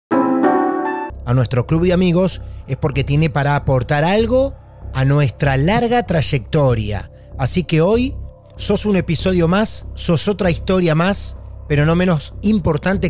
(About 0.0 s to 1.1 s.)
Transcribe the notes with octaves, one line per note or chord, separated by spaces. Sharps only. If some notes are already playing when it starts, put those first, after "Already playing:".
C4 C#4 E4 G#4
D4 E4 F#4 G5
A5